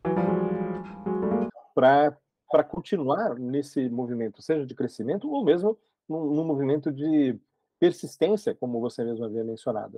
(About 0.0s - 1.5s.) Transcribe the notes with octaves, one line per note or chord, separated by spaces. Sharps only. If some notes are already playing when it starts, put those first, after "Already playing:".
E3 F#3
F3 G3
F#3 G#3
F#3 G#3
G3 A3
G#3 A#3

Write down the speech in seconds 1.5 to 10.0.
para continuar nesse movimento, seja de crescimento ou mesmo num, num, movimento de persistência, como você mesmo havia mencionado.